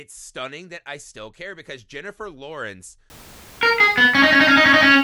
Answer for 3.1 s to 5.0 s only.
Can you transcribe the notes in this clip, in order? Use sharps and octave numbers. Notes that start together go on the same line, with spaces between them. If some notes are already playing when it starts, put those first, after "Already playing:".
A#4
G#4
B3
C#4
D#4
C#4
D#4
C#4
D#4
C#4
D#4
C#4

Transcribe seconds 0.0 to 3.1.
it's stunning that I still care because Jennifer Lawrence